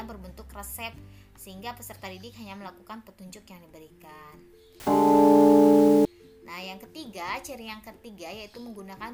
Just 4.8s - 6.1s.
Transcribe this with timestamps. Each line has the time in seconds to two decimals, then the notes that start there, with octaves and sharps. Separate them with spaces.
4.87 D3 G#3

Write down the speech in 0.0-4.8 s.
berbentuk resep sehingga peserta didik hanya melakukan petunjuk yang diberikan.